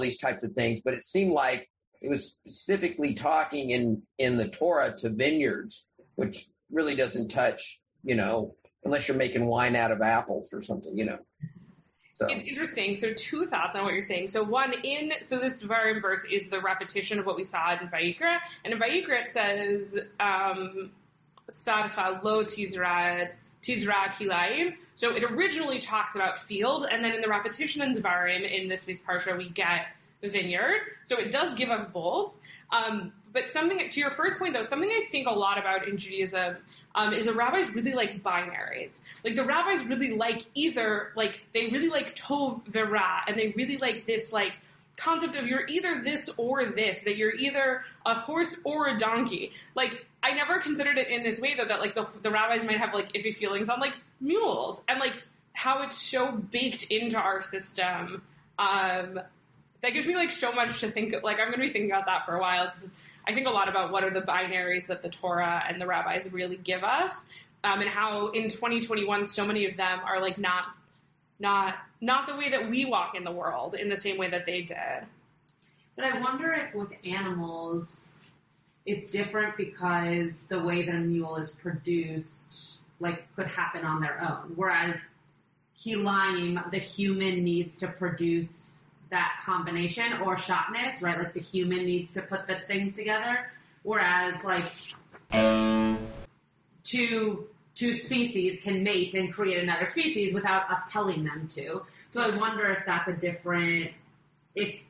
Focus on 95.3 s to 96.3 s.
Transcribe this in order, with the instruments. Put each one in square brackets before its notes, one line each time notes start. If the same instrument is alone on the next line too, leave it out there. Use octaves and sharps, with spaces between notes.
[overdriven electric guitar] A2 [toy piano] C#5 E5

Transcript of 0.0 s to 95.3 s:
these types of things, but it seemed like it was specifically talking in in the Torah to vineyards, which really doesn't touch, you know, unless you're making wine out of apples or something, you know. So It's interesting. So two thoughts on what you're saying. So one in so this Devarim verse is the repetition of what we saw in Vayikra, and in Vayikra it says um, Sadcha lo tizra tizra kilayim. So it originally talks about field, and then in the repetition in Devarim in this week's parsha we get vineyard. So it does give us both. Um, but something to your first point though, something I think a lot about in Judaism um, is the rabbis really like binaries. Like the rabbis really like either like they really like tov vera, and they really like this like concept of you're either this or this, that you're either a horse or a donkey. Like I never considered it in this way though that like the, the rabbis might have like iffy feelings on like mules and like how it's so baked into our system. Um, that gives me like so much to think. Like I'm going to be thinking about that for a while because I think a lot about what are the binaries that the Torah and the rabbis really give us, um, and how in 2021 so many of them are like not not not the way that we walk in the world in the same way that they did. But I wonder if with animals, it's different because the way that a mule is produced, like, could happen on their own. Whereas Kilayim, the human needs to produce that combination, or shatnez, right? Like the human needs to put the things together. Whereas, like,